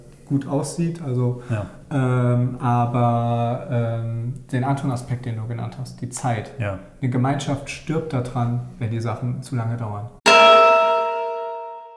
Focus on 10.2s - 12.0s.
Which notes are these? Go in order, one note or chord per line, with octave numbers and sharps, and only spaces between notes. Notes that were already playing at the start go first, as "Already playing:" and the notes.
A#4 E5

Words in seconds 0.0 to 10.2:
gut aussieht. Also, Ja, ähm, aber ähm, den anderen Aspekt, den du genannt hast, die Zeit. ja, Eine Gemeinschaft stirbt daran, wenn die Sachen zu lange dauern.